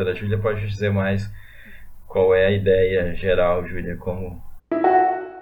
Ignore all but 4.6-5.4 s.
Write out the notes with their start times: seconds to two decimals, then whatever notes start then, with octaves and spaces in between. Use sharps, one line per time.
4.71 E4
4.84 F#4